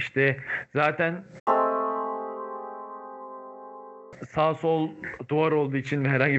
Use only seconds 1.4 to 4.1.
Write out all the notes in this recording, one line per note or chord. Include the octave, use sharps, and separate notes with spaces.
G#3 A3 C4 G4